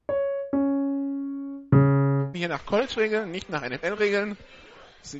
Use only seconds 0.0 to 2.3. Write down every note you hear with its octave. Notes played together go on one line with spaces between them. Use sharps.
C#5
C#4
C#3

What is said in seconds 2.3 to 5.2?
hier nach College-Regeln, nicht nach NFL-Regeln. Sie